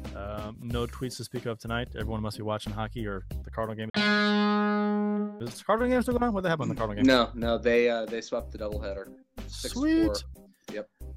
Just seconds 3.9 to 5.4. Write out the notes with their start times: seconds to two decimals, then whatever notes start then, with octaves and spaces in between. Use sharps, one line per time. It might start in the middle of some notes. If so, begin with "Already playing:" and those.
3.96 G#3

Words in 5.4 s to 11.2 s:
Is the Cardinal game still going on? What the happened in the Cardinal game? no, no, they uh, they swept the doubleheader. Six Sweet. Four. Yep.